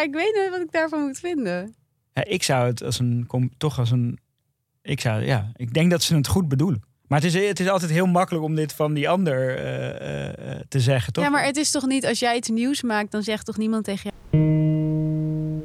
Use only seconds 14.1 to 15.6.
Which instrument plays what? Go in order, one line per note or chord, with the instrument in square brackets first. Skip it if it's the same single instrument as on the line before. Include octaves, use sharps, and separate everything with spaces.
[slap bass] D#3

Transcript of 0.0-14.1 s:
ik weet niet wat ik daarvan moet vinden. Ja, ik zou het als een toch als een. Ik zou ja. Ik denk dat ze het goed bedoelen. Maar het is, het is altijd heel makkelijk om dit van die ander eh, eh, eh, te zeggen, toch? Ja, maar het is toch niet, als jij iets nieuws maakt, dan zegt toch niemand tegen